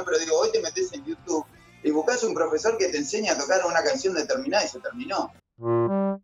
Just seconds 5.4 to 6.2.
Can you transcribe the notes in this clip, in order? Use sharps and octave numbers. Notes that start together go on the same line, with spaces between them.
A#2
G3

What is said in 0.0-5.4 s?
Pero digo, hoy te metes en YouTube y buscas un profesor que te enseña a tocar una canción determinada y se terminó.